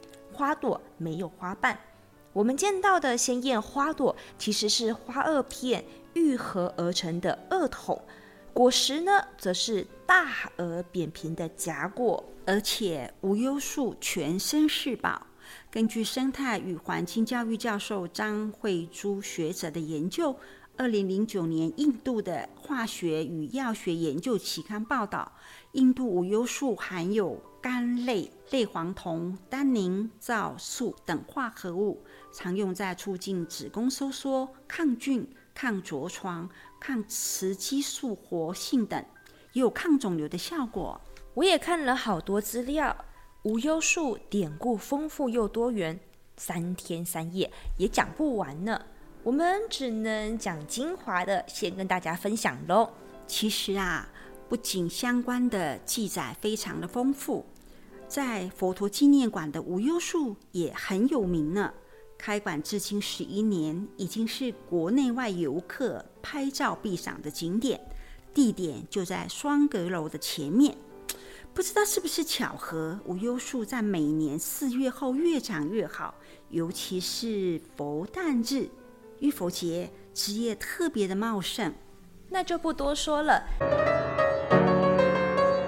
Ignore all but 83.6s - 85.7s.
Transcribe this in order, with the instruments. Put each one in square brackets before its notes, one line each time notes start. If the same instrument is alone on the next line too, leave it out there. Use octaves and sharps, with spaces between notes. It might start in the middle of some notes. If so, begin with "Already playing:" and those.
Already playing: [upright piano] F1 D#2 C#3 E3 C#5 D#5
D5
D#5
D5 E5
C#5 D#5
D#2 D3 F#3 A#3 C#5 D#5
C#5
C#5
C5
C5
C#5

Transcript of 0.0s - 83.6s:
花朵没有花瓣，我们见到的鲜艳花朵其实是花萼片愈合而成的萼筒，果实呢则是大而扁平的荚果。而且无忧树全身是宝。根据生态与环境教育教授张慧珠学者的研究，二零零九年印度的化学与药学研究期刊报道，印度无忧树含有。苷类类黄酮、单宁、皂素等化合物，常用在促进子宫收缩、抗菌、抗痤疮、抗雌激素活性等，也有抗肿瘤的效果。我也看了好多资料，无忧树典故丰富又多元，三天三夜也讲不完呢。我们只能讲精华的，先跟大家分享喽。其实啊，不仅相关的记载非常的丰富。在佛陀纪念馆的无忧树也很有名呢。开馆至今十一年，已经是国内外游客拍照必赏的景点。地点就在双阁楼的前面。不知道是不是巧合，无忧树在每年四月后越长越好，尤其是佛诞日、浴佛节，枝叶特别的茂盛。那就不多说了，